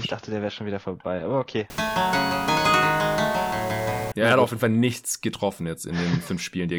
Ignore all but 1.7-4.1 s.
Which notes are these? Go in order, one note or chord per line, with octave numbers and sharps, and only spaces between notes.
A3 G#5
F#3
C#3 F#5
C#3
D#3 G#5
F#5
G#3 G#4
F#4
D#3
G#3
A3
F#3
A2
A2
B2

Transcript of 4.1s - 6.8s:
Ja, er hat auf jeden Fall nichts getroffen jetzt in den fünf Spielen, die er